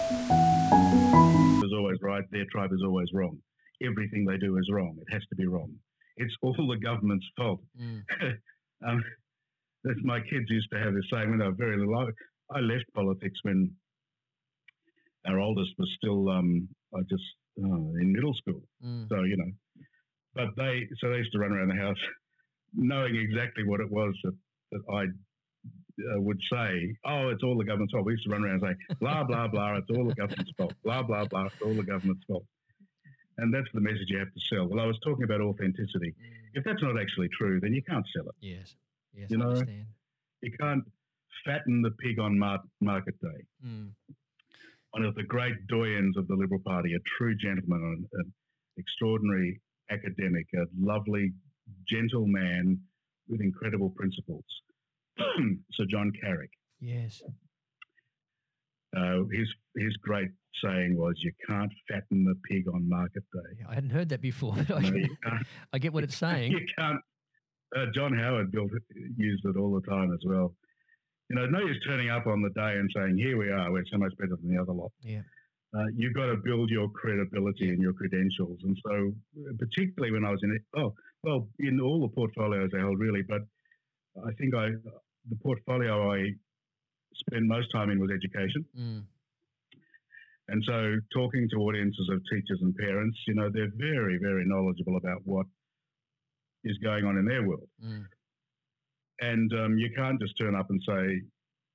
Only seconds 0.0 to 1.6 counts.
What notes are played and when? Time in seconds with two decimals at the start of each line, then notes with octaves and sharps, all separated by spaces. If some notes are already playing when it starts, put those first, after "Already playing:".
Already playing: E5
0.10 B3
0.30 E3 F#5
0.51 G#1
0.72 F#2 G#5
0.92 B3
1.13 E3 B5
1.34 G#1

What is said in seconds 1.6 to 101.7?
is always right. Their tribe is always wrong. Everything they do is wrong. It has to be wrong. It's all the government's fault. Mm. um, my kids used to have this saying when they were very little. I left politics when our oldest was still um, I just uh, in middle school. Mm. So you know, but they so they used to run around the house knowing exactly what it was that that I uh, would say. Oh, it's all the government's fault. We used to run around and say blah blah blah. It's all the government's fault. Blah blah blah. It's all the government's fault. And that's the message you have to sell. Well, I was talking about authenticity. Mm. If that's not actually true, then you can't sell it. Yes. Yes. You I know, understand. You can't fatten the pig on mar- market day. Mm. One of the great doyens of the Liberal Party, a true gentleman, an, extraordinary academic, a lovely, gentle man with incredible principles. Sir John Carrick. Yes. Uh, his his great saying was, "You can't fatten the pig on market day." Yeah, I hadn't heard that before. No. I get what it's saying. you can't. Uh, John Howard built used it all the time as well. You know, no use turning up on the day and saying, "Here we are, we're so much better than the other lot." Yeah. Uh, you've got to build your credibility and your credentials, and so particularly when I was in it, oh well, in all the portfolios I held really, but I think I the portfolio I spent most time in was education. Mm. And so, talking to audiences of teachers and parents, you know, they're very, very knowledgeable about what is going on in their world. Mm. And um, you can't just turn up and say,